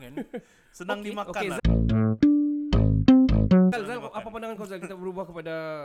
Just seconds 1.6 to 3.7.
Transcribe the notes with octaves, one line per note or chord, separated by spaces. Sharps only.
A1
A2
D4
G#1
C4
G#1
F#3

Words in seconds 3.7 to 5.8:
Zal, Zal, dimakan. apa pandangan kau Zal? Kita berubah kepada